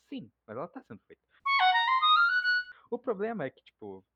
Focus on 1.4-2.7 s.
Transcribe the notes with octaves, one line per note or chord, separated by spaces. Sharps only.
C#6
F#5
A#5
C6
D#6
F6
F#6
F#6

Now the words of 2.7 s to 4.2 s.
O problema é que, tipo,